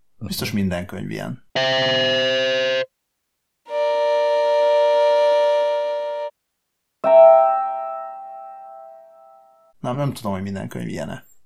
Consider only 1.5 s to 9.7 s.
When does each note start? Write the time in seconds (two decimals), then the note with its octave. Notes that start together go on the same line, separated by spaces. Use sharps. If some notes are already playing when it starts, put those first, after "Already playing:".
1.56 C5 E5
3.71 A#4 D5
7.04 E5 G5 A#5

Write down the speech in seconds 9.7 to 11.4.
Nem, nem tudom, hogy minden könyv ilyen-e.